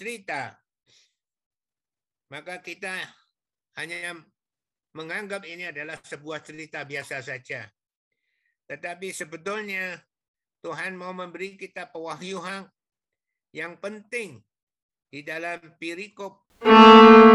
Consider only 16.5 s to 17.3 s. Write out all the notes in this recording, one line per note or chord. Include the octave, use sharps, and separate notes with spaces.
A3 A#3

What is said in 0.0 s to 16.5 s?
cerita, maka kita hanya menganggap ini adalah sebuah cerita biasa saja. Tetapi sebetulnya Tuhan mau memberi kita pewahyuan yang penting di dalam perikop